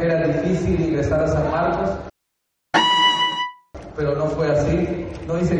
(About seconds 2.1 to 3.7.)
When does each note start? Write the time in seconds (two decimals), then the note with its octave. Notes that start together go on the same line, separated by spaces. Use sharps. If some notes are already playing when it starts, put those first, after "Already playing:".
2.74 B5